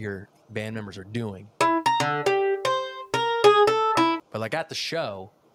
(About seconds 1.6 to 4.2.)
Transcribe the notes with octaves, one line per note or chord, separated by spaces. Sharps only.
E4
A#5
D3
G4
C5
A#4
G#4
A4
E4